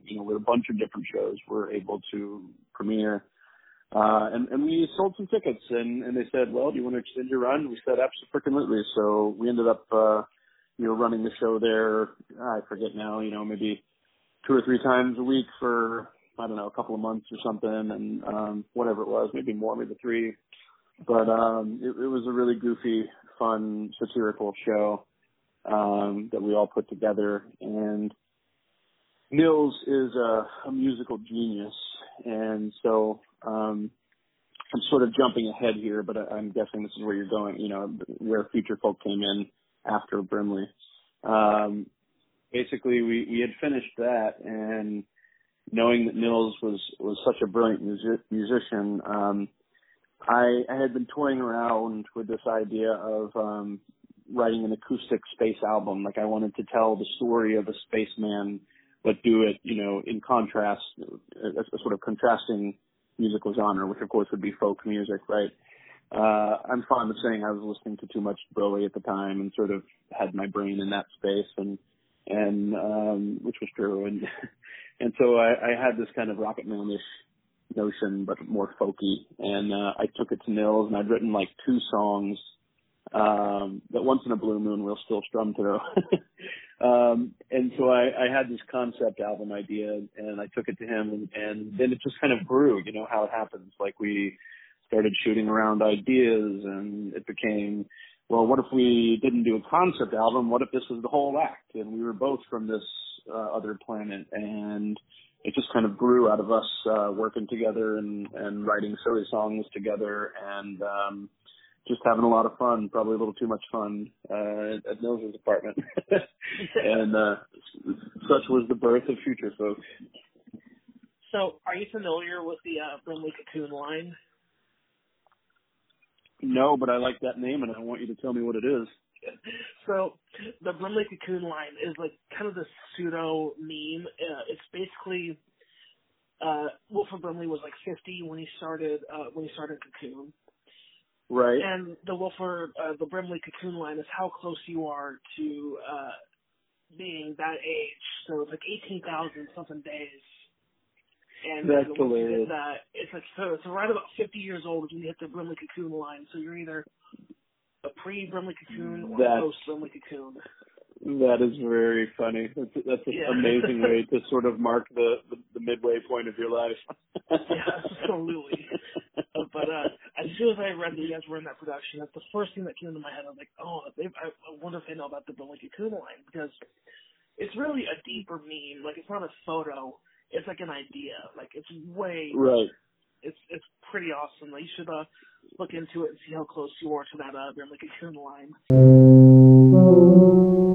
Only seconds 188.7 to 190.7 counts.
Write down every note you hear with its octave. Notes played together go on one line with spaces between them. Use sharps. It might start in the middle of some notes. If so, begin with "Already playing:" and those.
Already playing: C3
F#3
F3
F#3